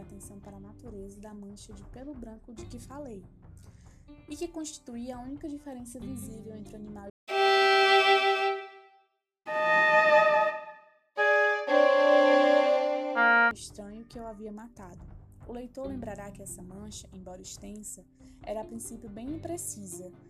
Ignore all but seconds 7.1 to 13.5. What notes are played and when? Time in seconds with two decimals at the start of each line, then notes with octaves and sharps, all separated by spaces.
7.32 G4 E5
9.51 D#5 A5
11.18 G#4 D5
11.68 C4 D4 C#5 D5
13.16 A#3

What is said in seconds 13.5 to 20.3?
estranho que eu havia matado. O leitor lembrará que essa mancha, embora extensa, era a princípio bem imprecisa,